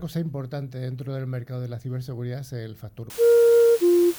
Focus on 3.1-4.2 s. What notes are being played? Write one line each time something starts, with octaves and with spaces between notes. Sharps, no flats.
A#4
F4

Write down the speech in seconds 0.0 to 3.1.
cosa importante dentro del mercado de la ciberseguridad es el factor